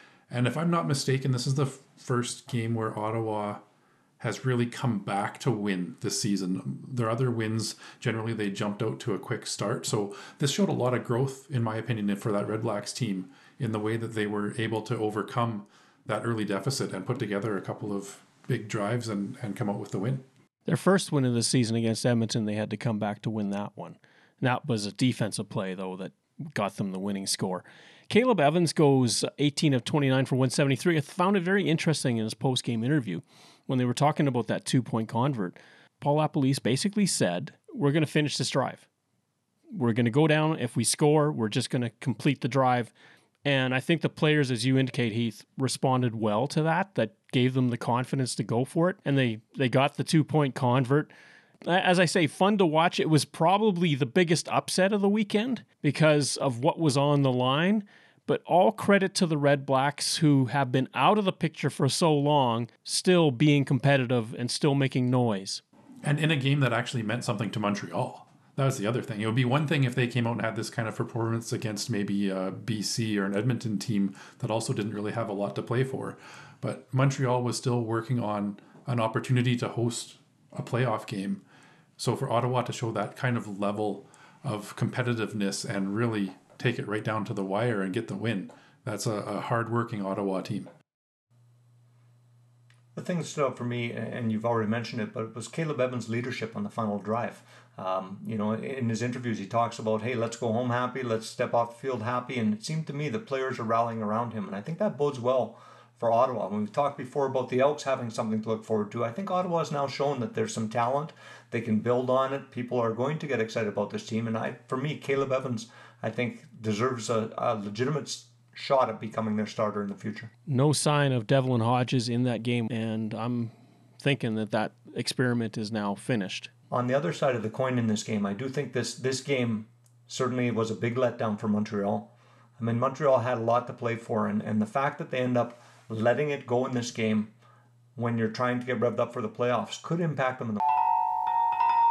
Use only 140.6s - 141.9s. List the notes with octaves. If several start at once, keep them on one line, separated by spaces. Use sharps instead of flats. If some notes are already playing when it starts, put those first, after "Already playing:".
Already playing: F#5 A5
B5
A#5
A#5
A#5
B5
A#5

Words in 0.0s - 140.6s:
And if I'm not mistaken, this is the first game where Ottawa has really come back to win this season. Their other wins, generally, they jumped out to a quick start. So this showed a lot of growth, in my opinion, for that Red Blacks team in the way that they were able to overcome that early deficit and put together a couple of big drives and, and come out with the win. Their first win of the season against Edmonton, they had to come back to win that one. That was a defensive play, though, that got them the winning score. Caleb Evans goes 18 of 29 for 173. I found it very interesting in his post game interview when they were talking about that two point convert. Paul LaPolice basically said, We're going to finish this drive. We're going to go down. If we score, we're just going to complete the drive. And I think the players, as you indicate, Heath, responded well to that. That gave them the confidence to go for it. And they, they got the two point convert as I say, fun to watch. It was probably the biggest upset of the weekend because of what was on the line. But all credit to the Red Blacks who have been out of the picture for so long, still being competitive and still making noise. And in a game that actually meant something to Montreal. That was the other thing. It would be one thing if they came out and had this kind of performance against maybe uh, a BC or an Edmonton team that also didn't really have a lot to play for. But Montreal was still working on an opportunity to host a playoff game So for Ottawa to show that kind of level of competitiveness and really take it right down to the wire and get the win, that's a, a hard-working Ottawa team. The thing that stood out for me, and you've already mentioned it, but it was Caleb Evans' leadership on the final drive. Um, you know, in his interviews, he talks about, hey, let's go home happy, let's step off the field happy. And it seemed to me that players are rallying around him. And I think that bodes well for Ottawa. When we've talked before about the Elks having something to look forward to, I think Ottawa has now shown that there's some talent. They can build on it. People are going to get excited about this team. And I, for me, Caleb Evans, I think, deserves a, a legitimate shot at becoming their starter in the future. No sign of Devlin Hodges in that game, and I'm thinking that that experiment is now finished. On the other side of the coin in this game, I do think this this game certainly was a big letdown for Montreal. I mean, Montreal had a lot to play for, and, and the fact that they end up letting it go in this game when you're trying to get revved up for the playoffs could impact them in the